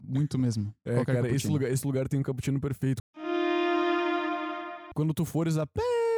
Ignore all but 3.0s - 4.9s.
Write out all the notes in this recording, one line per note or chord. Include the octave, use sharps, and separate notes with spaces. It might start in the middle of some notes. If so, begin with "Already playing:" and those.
D#4 F4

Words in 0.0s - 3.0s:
Muito mesmo. É, Qualquer cara, esse lugar, esse lugar tem um cappuccino perfeito.